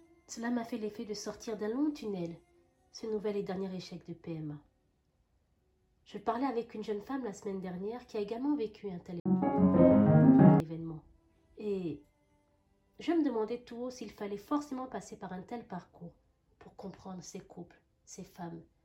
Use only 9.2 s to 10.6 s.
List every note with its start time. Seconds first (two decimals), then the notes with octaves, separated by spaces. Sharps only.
9.25 F#3
9.42 C#4 G#4 C#5
9.58 F#2
9.74 F3 C4 D#4
9.91 G#2
10.06 D#3 A#3
10.23 C3
10.39 D#3 F#3 C#4 G#4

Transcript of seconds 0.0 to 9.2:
cela m'a fait l'effet de sortir d'un long tunnel, ce nouvel et dernier échec de PMA. Je parlais avec une jeune femme la semaine dernière qui a également vécu un tel